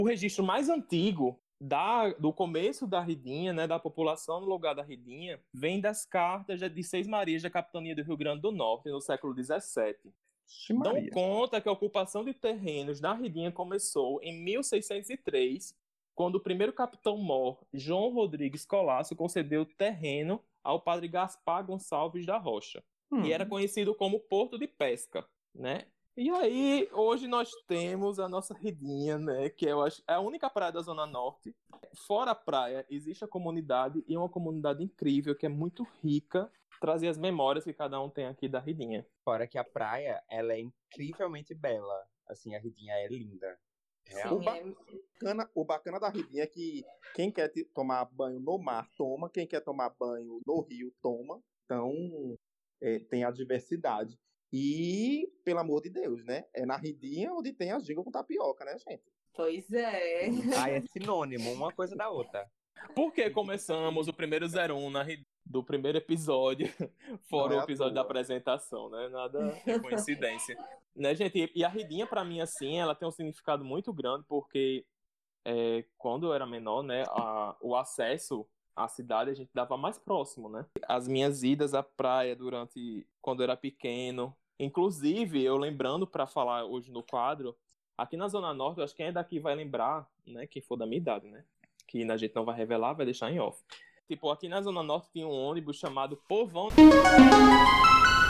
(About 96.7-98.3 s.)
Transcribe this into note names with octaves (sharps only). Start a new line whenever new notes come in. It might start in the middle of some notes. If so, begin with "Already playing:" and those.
D#4
C#5
F#5
C4
G#4
B5
C6
E6
F#6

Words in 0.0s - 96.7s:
registro mais antigo da, do começo da Ridinha, né, da população no lugar da Ridinha, vem das cartas de Seis Marias da Capitania do Rio Grande do Norte, no século XVII. Dão conta que a ocupação de terrenos na Ridinha começou em 1603, quando o primeiro capitão mor, João Rodrigues Colasso, concedeu terreno ao padre Gaspar Gonçalves da Rocha, hum. e era conhecido como Porto de Pesca, né? E aí, hoje nós temos a nossa redinha, né? Que eu acho é a única praia da Zona Norte. Fora a praia, existe a comunidade e uma comunidade incrível que é muito rica. Trazer as memórias que cada um tem aqui da redinha. Fora que a praia, ela é incrivelmente bela. Assim, a redinha é linda. O, ba bacana, o bacana da redinha é que quem quer tomar banho no mar, toma. Quem quer tomar banho no rio, toma. Então, é, tem a diversidade. E, pelo amor de Deus, né? É na ridinha onde tem a ginga com tapioca, né, gente? Pois é. Ah, é sinônimo, uma coisa da outra. Por que começamos o primeiro 01 na do primeiro episódio, fora é o episódio da apresentação, né? Nada é coincidência. né, gente? E a Ridinha, para mim, assim, ela tem um significado muito grande, porque é, quando eu era menor, né, a, o acesso a cidade a gente dava mais próximo, né? As minhas idas à praia durante quando eu era pequeno, inclusive eu lembrando para falar hoje no quadro, aqui na zona norte, eu acho que quem é daqui vai lembrar, né, quem for da minha idade, né? Que a gente não vai revelar, vai deixar em off. Tipo, aqui na Zona Norte tinha um ônibus chamado Povão